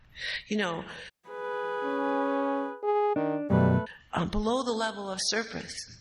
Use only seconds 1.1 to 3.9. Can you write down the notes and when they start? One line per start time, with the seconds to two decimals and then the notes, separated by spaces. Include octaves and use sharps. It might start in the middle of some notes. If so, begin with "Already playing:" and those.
1.29 G#4 B4
1.84 C#4
2.83 G#4
3.16 D#3 D4
3.50 F#2 B2 F#3 G3 A3 B4